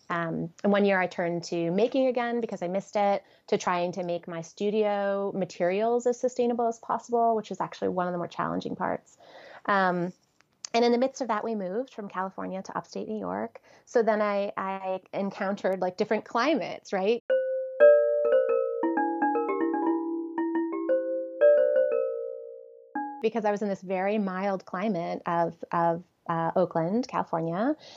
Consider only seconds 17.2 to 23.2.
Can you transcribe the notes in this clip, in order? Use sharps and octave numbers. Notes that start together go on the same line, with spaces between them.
C5
A#4 D5
A#4
C5
A#4
E4
D4
D4
A#4
G4
E4
D4
F4
E4
E4
E4
G4
C5
A#4 D5
C5
C5
A#4
D4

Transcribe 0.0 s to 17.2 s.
Um, and one year I turned to making again because I missed it, to trying to make my studio materials as sustainable as possible, which is actually one of the more challenging parts. Um, and in the midst of that, we moved from California to upstate New York. So then I, I encountered like different climates, right?